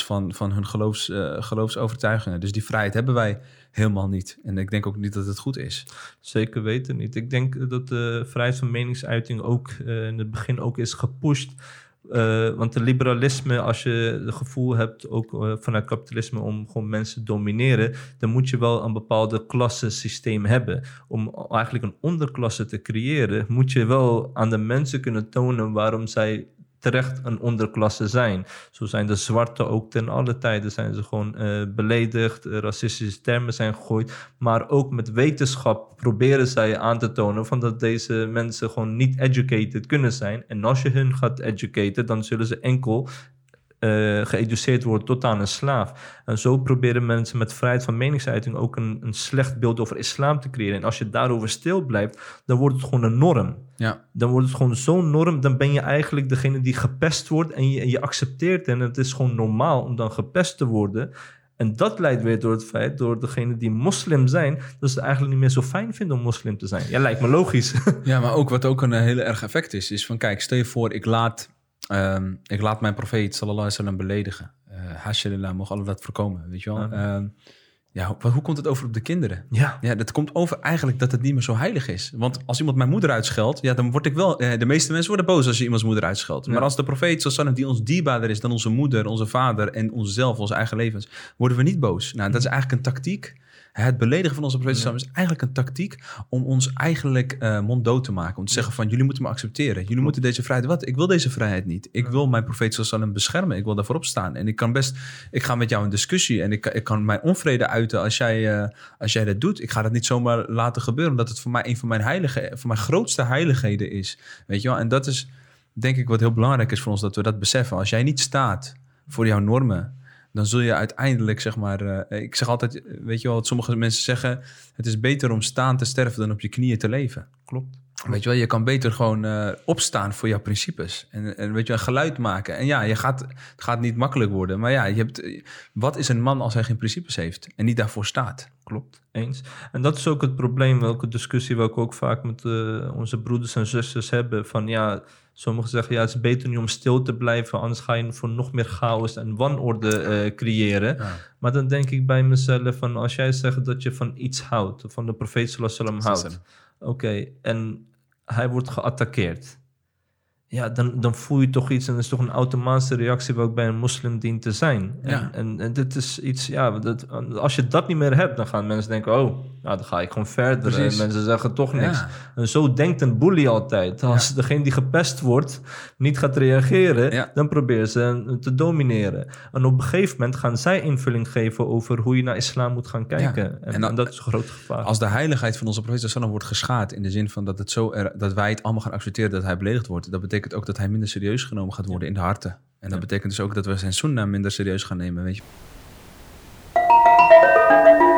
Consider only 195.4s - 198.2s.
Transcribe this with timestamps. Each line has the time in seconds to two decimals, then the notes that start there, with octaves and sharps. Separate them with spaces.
196.76 F5
196.90 A#5
197.06 F5
197.19 B5
197.30 E5
197.43 C#5
197.56 A4
197.70 D4
197.85 E5
198.00 F4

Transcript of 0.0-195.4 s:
van, van hun geloofs, eh, geloofsovertuigingen. Dus die vrijheid hebben wij helemaal niet. En ik denk ook niet dat het goed is. Zeker weten niet. Ik denk dat de vrijheid van meningsuiting ook eh, in het begin ook is gepusht Eh, want de liberalisme, als je het gevoel hebt, ook eh, vanuit kapitalisme, om gewoon mensen te domineren, dan moet je wel een bepaalde klassensysteem hebben. Om eigenlijk een onderklasse te creëren, moet je wel aan de mensen kunnen tonen waarom zij terecht een onderklasse zijn. Zo zijn de zwarten ook ten alle tijden zijn ze gewoon eh, beledigd, eh, racistische termen zijn gegooid. Maar ook met wetenschap proberen zij aan te tonen van dat deze mensen gewoon niet educated kunnen zijn. En als je hun gaat educaten, dan zullen ze enkel uh, geëduceerd wordt tot aan een slaaf. En zo proberen mensen met vrijheid van meningsuiting ook een, een slecht beeld over islam te creëren. En als je daarover stil blijft, dan wordt het gewoon een norm. Ja. Dan wordt het gewoon zo'n norm, dan ben je eigenlijk degene die gepest wordt en je, je accepteert en het is gewoon normaal om dan gepest te worden. En dat leidt weer door het feit, door degene die moslim zijn, dat ze het eigenlijk niet meer zo fijn vinden om moslim te zijn. Ja, lijkt me logisch. Ja, maar ook wat ook een hele erg effect is, is van kijk, stel je voor, ik laat Ehm, ik laat mijn profeet sallallahu alaihi wasallam beledigen. Uh, Hashalillah, mogen alle dat voorkomen, weet je wel. Ja. Ehm, ja, hoe, hoe komt het over op de kinderen? Ja. ja, dat komt over eigenlijk dat het niet meer zo heilig is. Want als iemand mijn moeder uitscheldt, ja, dan word ik wel... Eh, de meeste mensen worden boos als je iemands moeder uitscheldt. Maar als de profeet, zoals die ons dierbaarder is dan onze moeder, onze vader en onszelf, onze eigen levens, worden we niet boos. Nou, dat is eigenlijk een tactiek het beledigen van onze profeet is eigenlijk een tactiek om ons eigenlijk uh, monddood te maken. Om te zeggen van jullie moeten me accepteren. Jullie moeten deze vrijheid. Wat? Ik wil deze vrijheid niet. Ik wil mijn sallam beschermen. Ik wil daarvoor opstaan. En ik kan best. Ik ga met jou in discussie en ik, ik kan mijn onvrede uiten als jij, uh, als jij dat doet. Ik ga dat niet zomaar laten gebeuren, omdat het voor mij een van mijn heilige, van mijn grootste heiligheden is. Weet je wel? En dat is denk ik wat heel belangrijk is voor ons dat we dat beseffen. Als jij niet staat voor jouw normen dan zul je uiteindelijk, zeg maar, uh, ik zeg altijd, weet je wel, wat sommige mensen zeggen, het is beter om staan te sterven dan op je knieën te leven. Klopt. Weet je wel, je kan beter gewoon uh, opstaan voor jouw principes. En, en weet je, een geluid maken. En ja, je gaat, het gaat niet makkelijk worden. Maar ja, je hebt, wat is een man als hij geen principes heeft en niet daarvoor staat? Klopt, eens. En dat is ook het probleem, welke discussie welke ook vaak met uh, onze broeders en zusters hebben. Van ja, sommigen zeggen ja, het is beter nu om stil te blijven, anders ga je voor nog meer chaos en wanorde uh, creëren. Ja. Maar dan denk ik bij mezelf van als jij zegt dat je van iets houdt, van de profeet sallallahu houdt. Oké, okay, en hij wordt geattaqueerd. Ja, dan, dan voel je toch iets en dat is toch een automatische reactie welke bij een moslim dient te zijn. Ja. En, en, dit is iets, ja, dat, als je dat niet meer hebt, dan gaan mensen denken, oh, nou, dan ga ik gewoon verder. En mensen zeggen toch niks. Ja. En zo denkt een bully altijd. Als degene die gepest wordt niet gaat reageren, dan proberen ze te domineren. En op een gegeven moment gaan zij invulling geven over hoe je naar islam moet gaan kijken. En, en, dat is een groot gevaar. Als de heiligheid van onze profeet wordt geschaad in de zin van dat, het zo er, dat wij het allemaal gaan accepteren dat hij beledigd wordt, dat betekent ook dat hij minder serieus genomen gaat worden in de harten. En dat betekent dus ook dat we zijn sunnah minder serieus gaan nemen, weet je